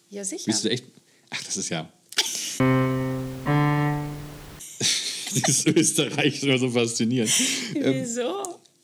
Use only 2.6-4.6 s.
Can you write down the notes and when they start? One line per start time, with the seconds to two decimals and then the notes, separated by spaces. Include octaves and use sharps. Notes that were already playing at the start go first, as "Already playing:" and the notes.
Already playing: C3
3.46 D3